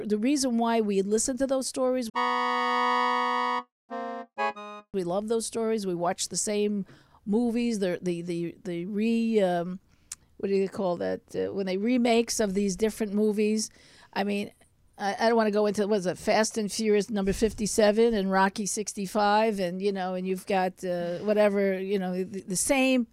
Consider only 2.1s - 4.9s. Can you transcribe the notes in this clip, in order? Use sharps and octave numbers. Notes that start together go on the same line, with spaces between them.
B3 A#5 B5 C#6
A#3 C4
A3 G#4 C#5 G#5 B5
G#3 D#6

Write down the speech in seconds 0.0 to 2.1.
The reason why we listen to those stories,